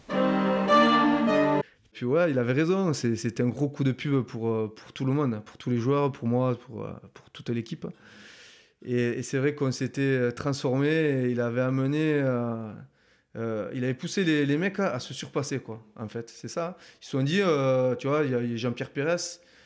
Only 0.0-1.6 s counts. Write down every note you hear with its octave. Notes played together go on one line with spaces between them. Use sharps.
D#3 G3 C4 D5
D#3 A#3 D4 D5
D3 G3 D4 D#5